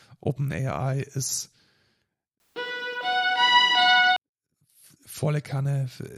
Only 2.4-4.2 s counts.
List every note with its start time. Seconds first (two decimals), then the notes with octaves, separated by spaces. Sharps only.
2.56 B4
3.03 F#5
3.38 B5
3.77 F#5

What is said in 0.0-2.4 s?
OpenAI ist